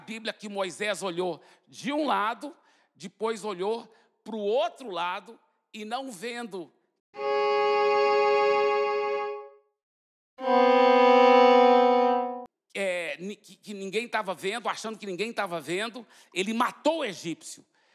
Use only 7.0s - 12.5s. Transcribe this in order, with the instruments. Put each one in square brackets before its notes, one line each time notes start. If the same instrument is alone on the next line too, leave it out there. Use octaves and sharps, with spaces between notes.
[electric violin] G#4 C#5
[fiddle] B3 C4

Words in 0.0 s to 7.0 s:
Bíblia que Moisés olhou de um lado, depois olhou para o outro lado, e não vendo